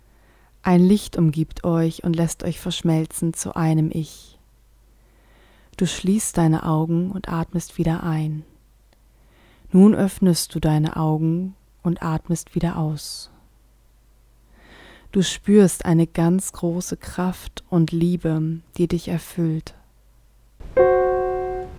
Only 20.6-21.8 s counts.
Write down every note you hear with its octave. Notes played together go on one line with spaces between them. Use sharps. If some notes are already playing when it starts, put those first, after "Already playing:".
F#4 C5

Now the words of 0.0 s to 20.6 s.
Ein Licht umgibt euch und lässt euch verschmelzen zu einem Ich. Du schließt deine Augen und atmest wieder ein. Nun öffnest du deine Augen und atmest wieder aus. Du spürst eine ganz große Kraft und Liebe, die dich erfüllt.